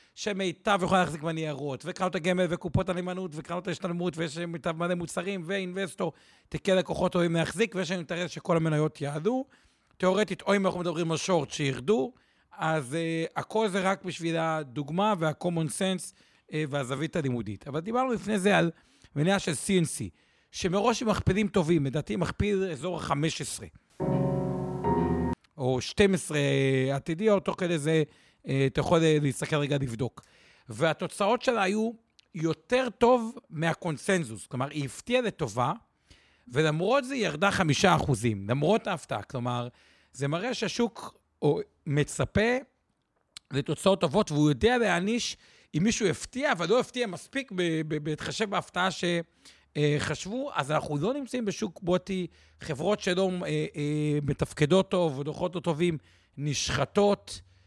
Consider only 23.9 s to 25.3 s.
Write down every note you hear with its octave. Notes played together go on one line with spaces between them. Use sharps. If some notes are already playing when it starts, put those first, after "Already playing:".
C#2 C3 D#3 F#3
E2 C3 F3 G#3 A#5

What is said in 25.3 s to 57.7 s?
או 12 uh, עתידי, או תוך כדי זה uh, אתה יכול uh, להסתכל רגע לבדוק. והתוצאות שלה היו יותר טוב מהקונסנזוס, כלומר, היא הפתיעה לטובה, ולמרות זה היא ירדה חמישה אחוזים, למרות ההפתעה. כלומר, זה מראה שהשוק מצפה לתוצאות טובות, והוא יודע להעניש אם מישהו הפתיע, אבל לא הפתיע מספיק בהתחשב בהפתעה שחשבו, אז אנחנו לא נמצאים בשוק בוטי, חברות שלא אה, אה, מתפקדות טוב, או דוחות לא טובים, נשחטות.